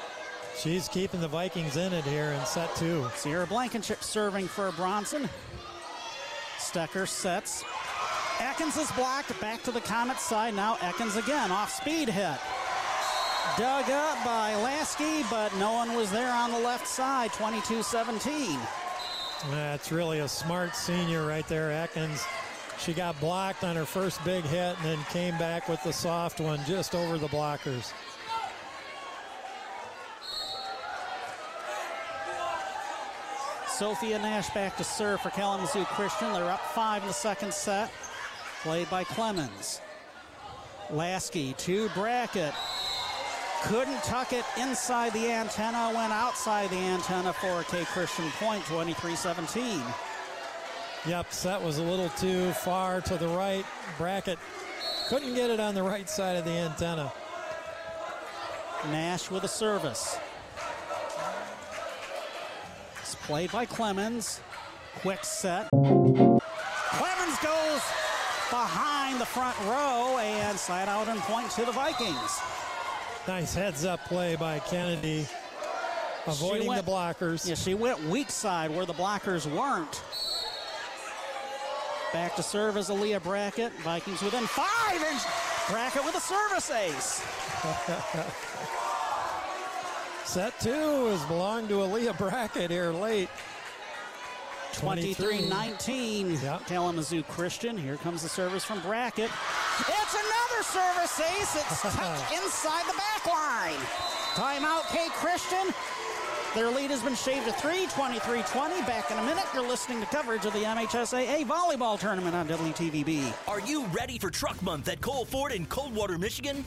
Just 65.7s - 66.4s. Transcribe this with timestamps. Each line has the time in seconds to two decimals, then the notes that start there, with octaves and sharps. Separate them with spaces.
65.73 C#3
65.88 G3 C4 F4
66.03 C3
66.18 G3 A#3 C#4 F4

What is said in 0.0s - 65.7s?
She's keeping the Vikings in it here in set two. Sierra Blankenship serving for Bronson. Stecker sets. Ekins is blocked. Back to the Comet side. Now Ekins again. Off speed hit. Dug up by Lasky, but no one was there on the left side. 22 17. That's really a smart senior right there, Ekins. She got blocked on her first big hit and then came back with the soft one just over the blockers. Sophia Nash back to serve for Kalamazoo Christian. They're up five in the second set. Played by Clemens. Lasky to Brackett. Couldn't tuck it inside the antenna, went outside the antenna for a K Christian point, 23 17. Yep, set was a little too far to the right. Brackett couldn't get it on the right side of the antenna. Nash with a service. It's played by Clemens. Quick set.